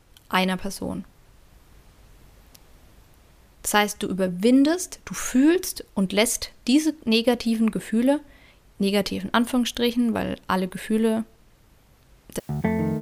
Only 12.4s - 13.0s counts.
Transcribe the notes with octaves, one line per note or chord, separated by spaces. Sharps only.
D2
F2 A3
D#3